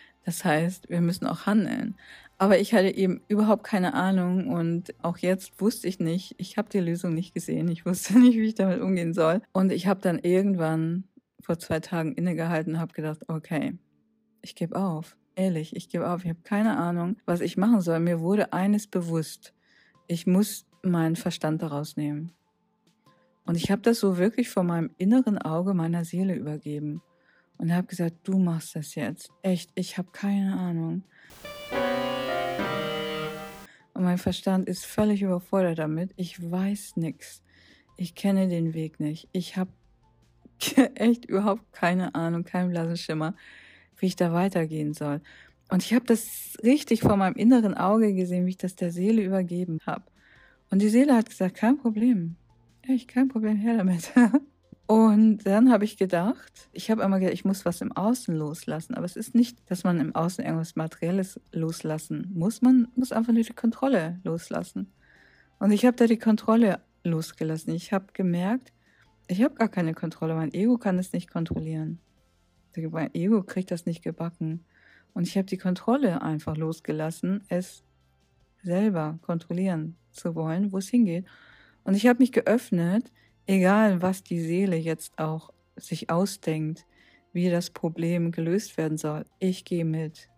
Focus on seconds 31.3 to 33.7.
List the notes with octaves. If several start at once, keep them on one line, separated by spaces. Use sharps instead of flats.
D5
B3 C#4 G4 C5 C#5
F4 D#5
G3 D#4 A#4